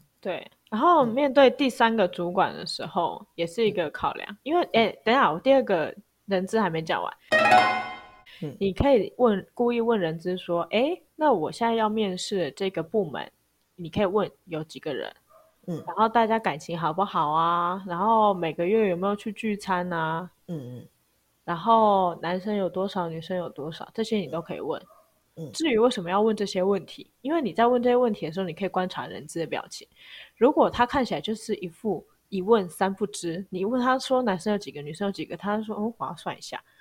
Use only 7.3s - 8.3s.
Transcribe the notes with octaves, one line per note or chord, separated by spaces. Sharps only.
D#5
E5
G#5
F#5
C6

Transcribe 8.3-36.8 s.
嗯、你可以问故意问人资说，哎，那我现在要面试这个部门，你可以问有几个人，嗯，然后大家感情好不好啊？然后每个月有没有去聚餐啊？嗯嗯，然后男生有多少，女生有多少，这些你都可以问。至于为什么要问这些问题，因为你在问这些问题的时候，你可以观察人质的表情。如果他看起来就是一副一问三不知，你问他说男生有几个，女生有几个，他说嗯，我要算一下，